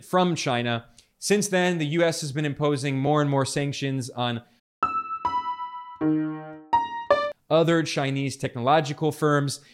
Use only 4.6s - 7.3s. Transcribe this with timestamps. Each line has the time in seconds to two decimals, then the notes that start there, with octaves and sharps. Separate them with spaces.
4.83 E6
5.25 B5
6.01 D#3
6.73 A#5
7.10 D5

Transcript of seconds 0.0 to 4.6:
from China. Since then, the US has been imposing more and more sanctions on